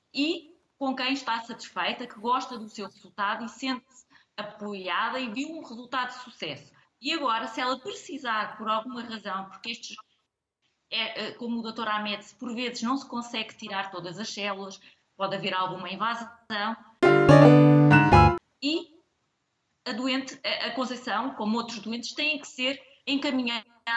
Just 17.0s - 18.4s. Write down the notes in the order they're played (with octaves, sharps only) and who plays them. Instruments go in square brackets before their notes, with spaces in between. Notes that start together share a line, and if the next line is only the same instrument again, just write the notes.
[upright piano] D3 G3 F4
[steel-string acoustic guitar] D3 [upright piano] C#4 D5 D#5
[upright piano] B3 D4
G#2 F#6 E7
[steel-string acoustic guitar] D2 G2 G#5 [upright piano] F4 B5 E6